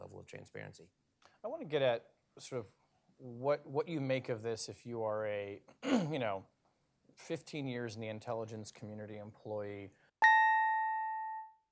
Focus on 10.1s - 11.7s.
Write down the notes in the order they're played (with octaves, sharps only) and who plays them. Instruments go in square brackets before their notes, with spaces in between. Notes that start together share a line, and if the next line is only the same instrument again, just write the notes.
[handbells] A5 A#6